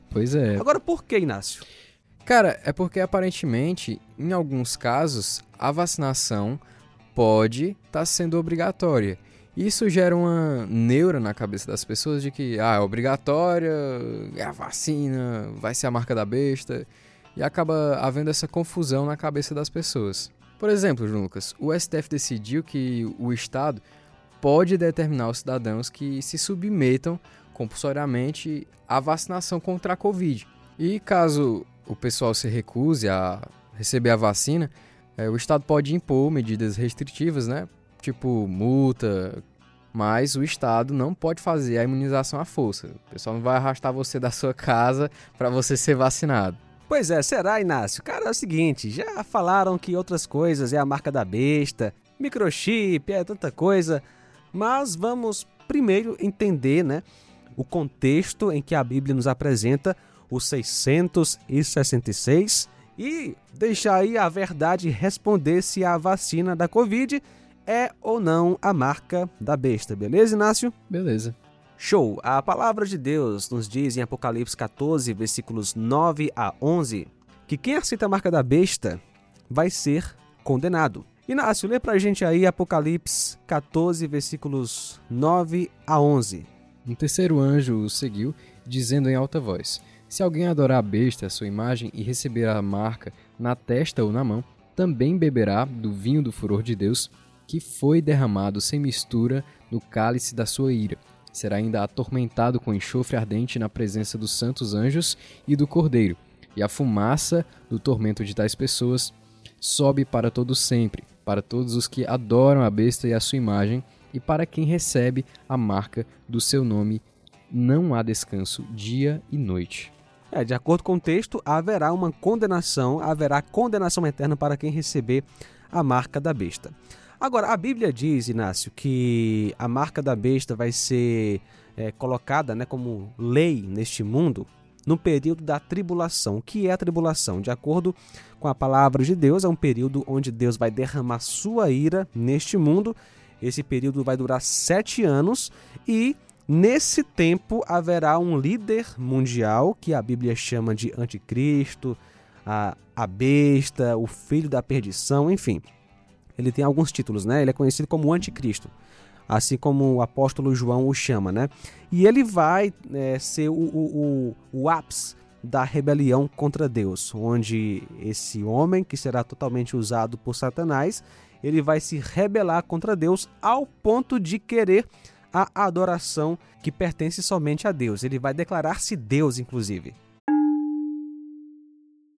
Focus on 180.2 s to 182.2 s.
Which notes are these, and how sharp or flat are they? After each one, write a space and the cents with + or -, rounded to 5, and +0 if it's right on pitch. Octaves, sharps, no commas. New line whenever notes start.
D4 +30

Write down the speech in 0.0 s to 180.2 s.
Pois é. Agora por que, Inácio? Cara, é porque aparentemente, em alguns casos, a vacinação pode estar tá sendo obrigatória. Isso gera uma neura na cabeça das pessoas de que ah, é obrigatória, é a vacina, vai ser a marca da besta, e acaba havendo essa confusão na cabeça das pessoas. Por exemplo, Lucas, o STF decidiu que o Estado pode determinar aos cidadãos que se submetam compulsoriamente à vacinação contra a Covid. E caso o pessoal se recuse a receber a vacina, é, o Estado pode impor medidas restritivas, né? tipo multa, mas o Estado não pode fazer a imunização à força. O pessoal não vai arrastar você da sua casa para você ser vacinado. Pois é, será, Inácio? Cara, é o seguinte, já falaram que outras coisas é a marca da besta, microchip, é tanta coisa, mas vamos primeiro entender, né, o contexto em que a Bíblia nos apresenta o 666 e deixar aí a verdade responder se a vacina da Covid é ou não a marca da besta, beleza, Inácio? Beleza. Show! A palavra de Deus nos diz em Apocalipse 14, versículos 9 a 11, que quem aceita a marca da besta vai ser condenado. Inácio, lê pra gente aí Apocalipse 14, versículos 9 a 11. Um terceiro anjo o seguiu, dizendo em alta voz: Se alguém adorar a besta, a sua imagem, e receber a marca na testa ou na mão, também beberá do vinho do furor de Deus, que foi derramado sem mistura no cálice da sua ira. Será ainda atormentado com enxofre ardente na presença dos santos anjos e do Cordeiro, e a fumaça do tormento de tais pessoas sobe para todo sempre, para todos os que adoram a besta e a sua imagem, e para quem recebe a marca do seu nome, não há descanso dia e noite. É, de acordo com o texto, haverá uma condenação, haverá condenação eterna para quem receber a marca da besta. Agora, a Bíblia diz, Inácio, que a marca da besta vai ser é, colocada né, como lei neste mundo no período da tribulação. O que é a tribulação? De acordo com a palavra de Deus, é um período onde Deus vai derramar sua ira neste mundo. Esse período vai durar sete anos e nesse tempo haverá um líder mundial que a Bíblia chama de anticristo, a, a besta, o filho da perdição, enfim ele tem alguns títulos, né? Ele é conhecido como anticristo, assim como o apóstolo João o chama, né? E ele vai é, ser o, o, o, o ápice da rebelião contra Deus, onde esse homem, que será totalmente usado por Satanás, ele vai se rebelar contra Deus ao ponto de querer a adoração que pertence somente a Deus. Ele vai declarar-se Deus, inclusive.